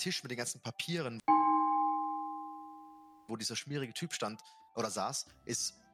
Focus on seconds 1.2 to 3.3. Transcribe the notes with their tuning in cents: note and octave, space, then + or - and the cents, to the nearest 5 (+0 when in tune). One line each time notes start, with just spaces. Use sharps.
D#4 +0 G#5 -40 C6 +0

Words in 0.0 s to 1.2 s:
Tisch mit den ganzen Papieren,